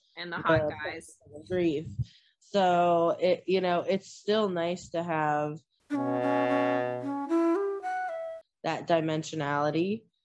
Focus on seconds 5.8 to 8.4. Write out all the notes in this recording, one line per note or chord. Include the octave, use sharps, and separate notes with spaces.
D4
B2 C#4
C#4
C#4
C#4
E4
G4
F#5
E5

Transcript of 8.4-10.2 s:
that dimensionality.